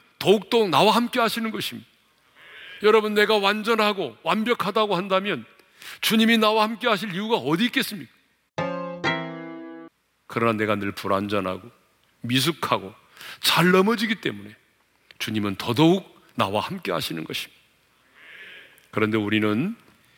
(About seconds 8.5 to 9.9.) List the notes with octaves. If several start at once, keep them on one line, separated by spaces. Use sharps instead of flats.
F3 C#4 C5
E3 C4 A#4 E5 C7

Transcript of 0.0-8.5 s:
더욱더 나와 함께 하시는 것입니다. 여러분, 내가 완전하고 완벽하다고 한다면 주님이 나와 함께 하실 이유가 어디 있겠습니까?